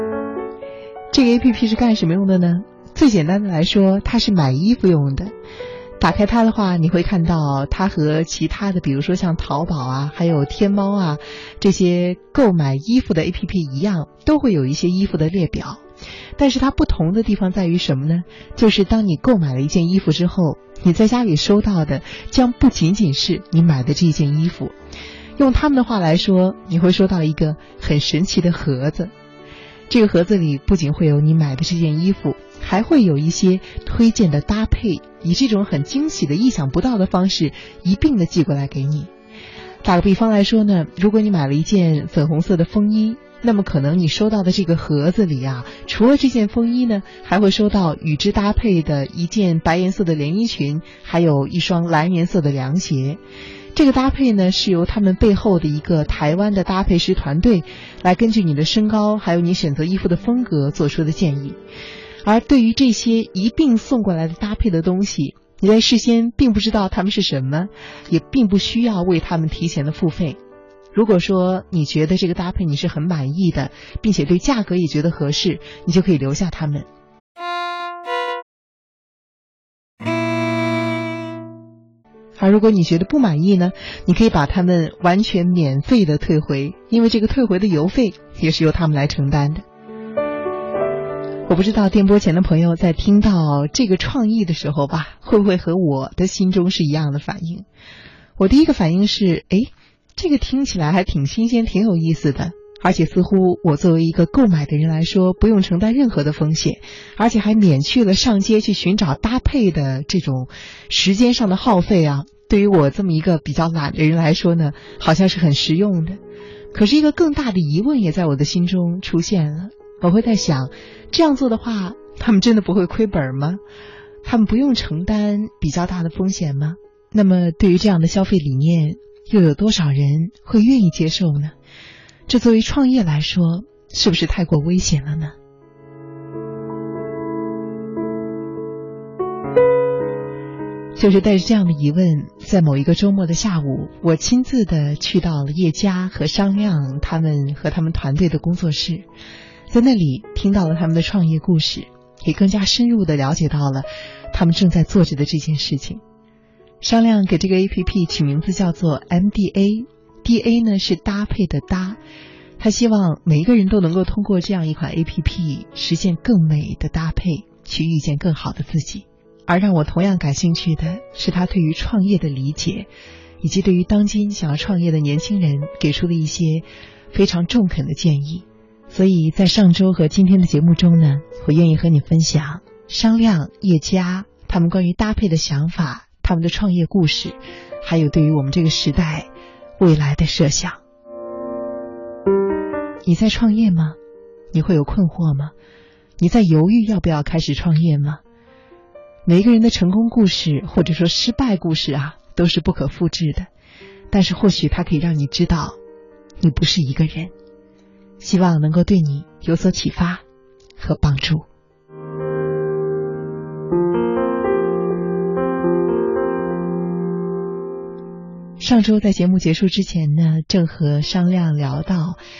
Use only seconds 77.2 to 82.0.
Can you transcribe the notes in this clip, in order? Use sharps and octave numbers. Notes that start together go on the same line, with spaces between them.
F4
F4 B4
A#2 E4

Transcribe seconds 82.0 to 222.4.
而如果你觉得不满意呢，你可以把它们完全免费的退回，因为这个退回的邮费也是由他们来承担的。我不知道电波前的朋友在听到这个创意的时候吧，会不会和我的心中是一样的反应？我第一个反应是，哎，这个听起来还挺新鲜，挺有意思的。而且似乎我作为一个购买的人来说，不用承担任何的风险，而且还免去了上街去寻找搭配的这种时间上的耗费啊。对于我这么一个比较懒的人来说呢，好像是很实用的。可是一个更大的疑问也在我的心中出现了。我会在想，这样做的话，他们真的不会亏本吗？他们不用承担比较大的风险吗？那么对于这样的消费理念，又有多少人会愿意接受呢？这作为创业来说，是不是太过危险了呢？就是带着这样的疑问，在某一个周末的下午，我亲自的去到了叶家和商量他们和他们团队的工作室，在那里听到了他们的创业故事，也更加深入的了解到了他们正在做着的这件事情。商量给这个 A P P 取名字叫做 M D A。D A 呢是搭配的搭，他希望每一个人都能够通过这样一款 A P P 实现更美的搭配，去遇见更好的自己。而让我同样感兴趣的是他对于创业的理解，以及对于当今想要创业的年轻人给出的一些非常中肯的建议。所以在上周和今天的节目中呢，我愿意和你分享商量叶家他们关于搭配的想法，他们的创业故事，还有对于我们这个时代。未来的设想，你在创业吗？你会有困惑吗？你在犹豫要不要开始创业吗？每一个人的成功故事或者说失败故事啊，都是不可复制的，但是或许它可以让你知道，你不是一个人。希望能够对你有所启发和帮助。上周在节目结束之前呢，正和商量聊到